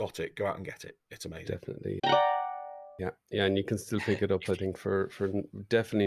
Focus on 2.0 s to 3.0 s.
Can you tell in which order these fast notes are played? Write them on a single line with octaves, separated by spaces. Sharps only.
G5 A#5 F#5 D5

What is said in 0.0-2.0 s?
got it, go out and get it. It's amazing. Definitely,